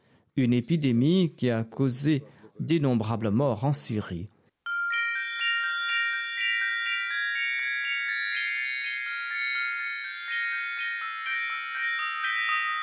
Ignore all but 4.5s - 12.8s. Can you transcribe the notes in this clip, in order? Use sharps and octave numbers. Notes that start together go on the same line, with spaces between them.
F6
A#6 D7 G7
G6
A#6 D7 F7
G6
A#6 D7 F7
G6
B6 D7 F7
G6
B6 D7 F7
G#6
C#7 F7
G#6
C#7 F7
A6
C7 D#7 G7
A6
C7 D#7 G7
F6
A6 C#7
F6
A6 C#7
G6
A#6 D#7 G7
G6
A#6 D#7 G7
E6
G6 A#6 D7 G7
E6
G6 A#6 D7 G7
D#6
G6 B6 D#7 G7
D#6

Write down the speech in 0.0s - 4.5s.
une épidémie qui a causé d'innombrables morts en Syrie.